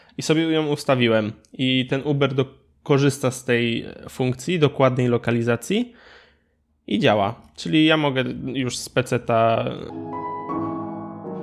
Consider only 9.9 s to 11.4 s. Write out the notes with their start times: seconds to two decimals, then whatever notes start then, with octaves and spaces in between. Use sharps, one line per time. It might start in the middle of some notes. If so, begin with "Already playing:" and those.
Already playing: G#1 G#2 E3 G#3 G#5
10.13 B5
10.49 A1 G#2 E3 C#6
11.24 D#3 F#3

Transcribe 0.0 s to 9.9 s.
I sobie ją ustawiłem. I ten Uber do, korzysta z tej funkcji dokładnej lokalizacji i działa. Czyli ja mogę już z PC-ta